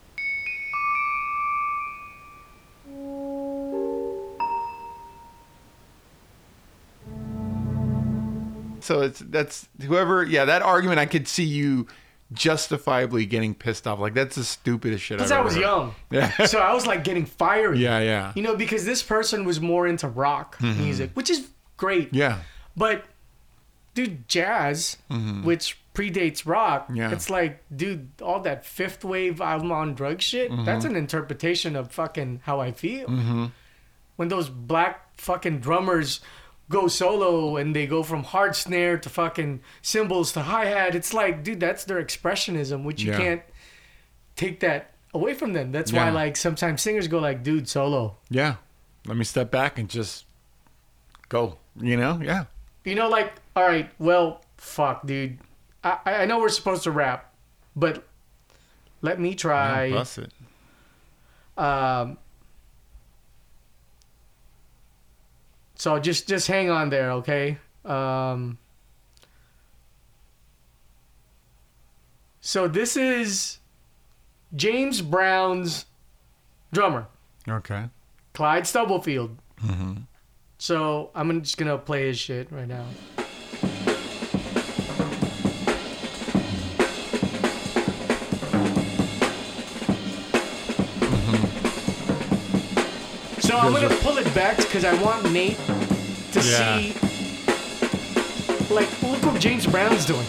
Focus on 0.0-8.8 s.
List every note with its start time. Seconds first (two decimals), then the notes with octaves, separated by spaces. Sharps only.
0.18 C#7
0.46 D#7
0.74 D6
0.95 D7
2.86 C#4
3.72 G4 A#4 A5
4.40 A#5
7.01 G1 C2 D3 A3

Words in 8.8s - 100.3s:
So it's that's whoever, yeah, that argument I could see you justifiably getting pissed off. Like that's the stupidest shit. Because I was heard. young. Yeah. so I was like getting fiery. Yeah, yeah. You know, because this person was more into rock music, which is great. Yeah. But dude, jazz, which predates rock, Mm-hmm. Yeah. it's like, dude, all that fifth wave I'm on drug shit, Mm-hmm. that's an interpretation of fucking how I feel. When those black fucking drummers go solo and they go from hard snare to fucking cymbals to hi hat, it's like, dude, that's their expressionism, which you Yeah. can't take that away from them. That's why, like, sometimes singers go like, dude, solo. Yeah. Let me step back and just go. You know? Yeah. You know, like, all right, well, fuck, dude. I, I know we're supposed to rap, but let me Yeah, try. bust it. um, so just just hang on there, okay? Um, so this is James Brown's drummer, Okay. Clyde Stubblefield. Mm-hmm. So I'm just gonna play his shit right now. So I'm gonna back because I want Nate to Yeah. see. Like, look what James Brown's doing.